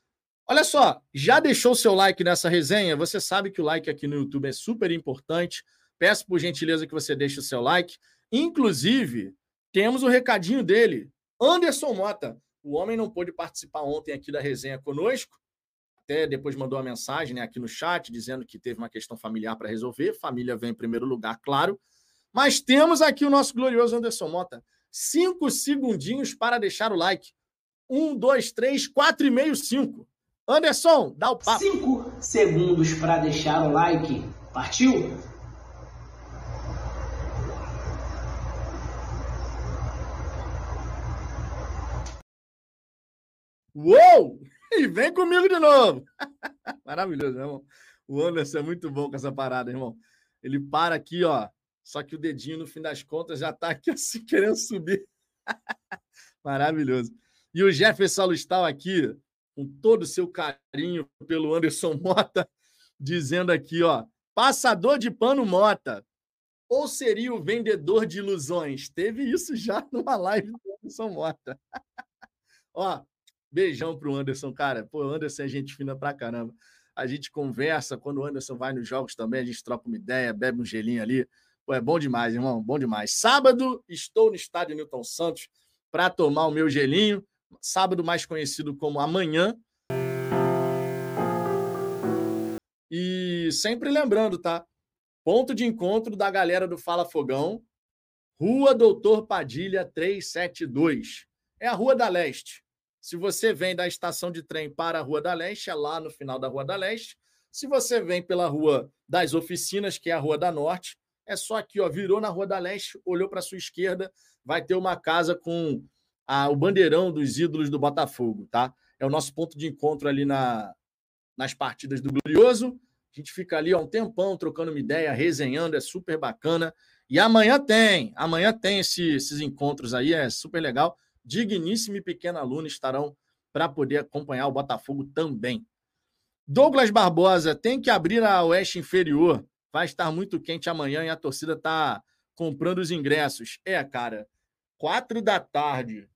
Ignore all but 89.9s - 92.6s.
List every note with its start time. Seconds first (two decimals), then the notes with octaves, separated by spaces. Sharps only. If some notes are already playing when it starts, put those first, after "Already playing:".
Already playing: C3 F3
90.32 C3 F3
91.17 A#2 F3 G#4
91.46 G4
91.74 G4
92.03 A2 E3 F#4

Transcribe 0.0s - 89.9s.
Olha só, já deixou seu like nessa resenha? Você sabe que o like aqui no YouTube é super importante. Peço por gentileza que você deixe o seu like. Inclusive, temos o recadinho dele, Anderson Mota. O homem não pôde participar ontem aqui da resenha conosco. Até depois mandou uma mensagem né, aqui no chat dizendo que teve uma questão familiar para resolver. Família vem em primeiro lugar, claro. Mas temos aqui o nosso glorioso Anderson Mota. Cinco segundinhos para deixar o like. Um, dois, três, quatro e meio, cinco. Anderson, dá o papo. Cinco segundos para deixar o like. Partiu? Uou! E vem comigo de novo. Maravilhoso, né, irmão? O Anderson é muito bom com essa parada, irmão. Ele para aqui, ó. Só que o dedinho, no fim das contas, já tá aqui assim, querendo subir. Maravilhoso. E o Jefferson Lustal aqui, com todo o seu carinho pelo Anderson Mota, dizendo aqui, ó, passador de pano Mota, ou seria o vendedor de ilusões? Teve isso já numa live do Anderson Mota. ó, beijão pro Anderson, cara. Pô, Anderson é gente fina pra caramba. A gente conversa, quando o Anderson vai nos jogos também, a gente troca uma ideia, bebe um gelinho ali. Pô, é bom demais, irmão, bom demais. Sábado, estou no estádio Newton Santos para tomar o meu gelinho. Sábado mais conhecido como amanhã.